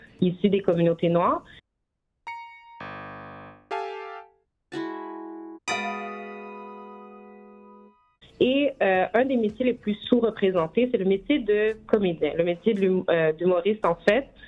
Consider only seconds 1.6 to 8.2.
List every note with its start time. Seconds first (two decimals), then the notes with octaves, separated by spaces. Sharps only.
2.27 A#5 C#7
2.80 G1
3.71 G4 A4 F5 G#5 A5
4.72 G#3 E4 F#4 A5
5.68 G#3 B3 F#4 F5 B5 D#6 A6 D7